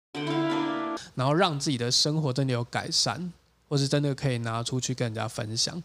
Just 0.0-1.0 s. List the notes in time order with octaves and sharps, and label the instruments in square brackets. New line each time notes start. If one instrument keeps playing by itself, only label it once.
[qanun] D3 F#5 G5
E4 F5
A#3 D4 B4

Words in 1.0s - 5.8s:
然后让自己的生活真的有改善，或是真的可以拿出去跟人家分享。